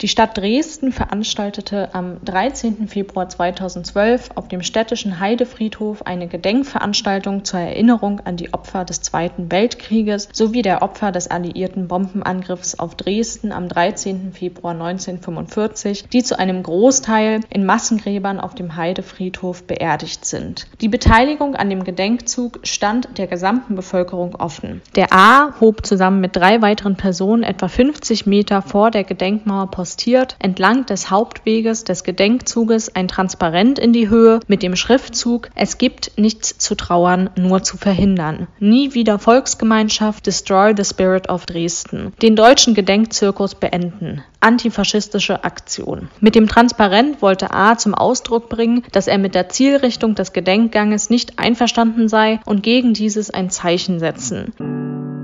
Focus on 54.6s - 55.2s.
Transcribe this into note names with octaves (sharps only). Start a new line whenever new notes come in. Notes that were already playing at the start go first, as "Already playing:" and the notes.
Already playing: D3 F#3 B3